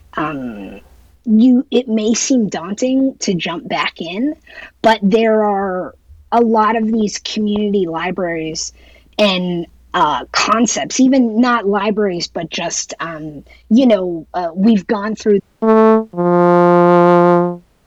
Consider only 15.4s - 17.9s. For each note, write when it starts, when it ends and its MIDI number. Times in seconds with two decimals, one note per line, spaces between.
15.63 15.97 57
16.16 17.53 53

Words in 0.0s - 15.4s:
um, you it may seem daunting to jump back in but there are a lot of these community libraries and uh, concepts, even not libraries, but just, um, you know, uh, we've gone through